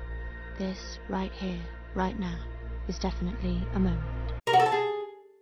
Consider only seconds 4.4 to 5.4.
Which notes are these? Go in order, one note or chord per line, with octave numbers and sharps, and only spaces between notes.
A#4
F#4
A4
A5
G#4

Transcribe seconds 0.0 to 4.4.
This right here, right now, is definitely a moment.